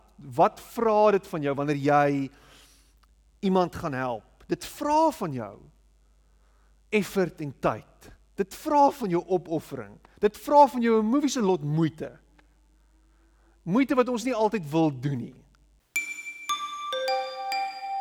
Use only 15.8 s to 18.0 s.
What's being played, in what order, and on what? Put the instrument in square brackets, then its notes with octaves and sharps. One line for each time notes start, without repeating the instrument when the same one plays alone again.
[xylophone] D7
D6
C5
G5
G5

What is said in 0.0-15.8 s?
wat vra dit van jou wanneer jy iemand gaan help? Dit vra van jou effort en tyd. Dit vra van jou opoffering. Dit vra van jou 'n movie se lot moeite. Moeite wat ons nie altyd wil doen nie.